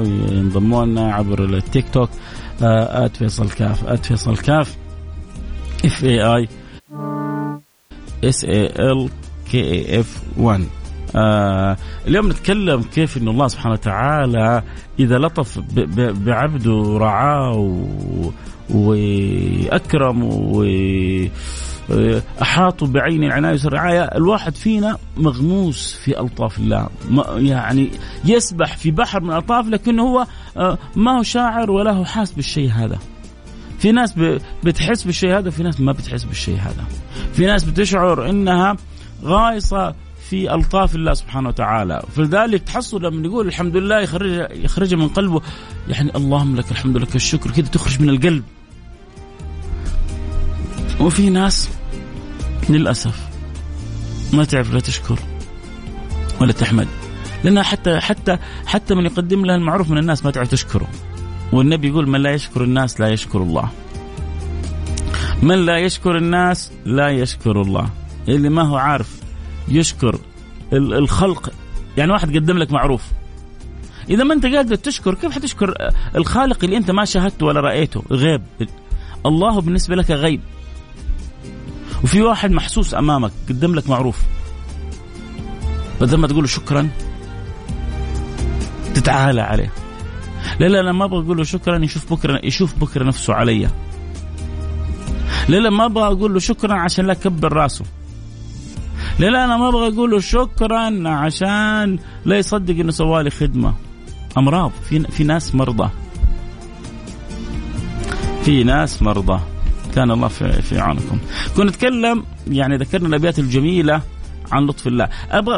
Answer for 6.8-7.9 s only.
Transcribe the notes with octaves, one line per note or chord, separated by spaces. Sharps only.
D3 G#3 D4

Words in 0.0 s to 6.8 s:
وينضموا لنا عبر التيك توك آه فيصل كاف فيصل كاف F A I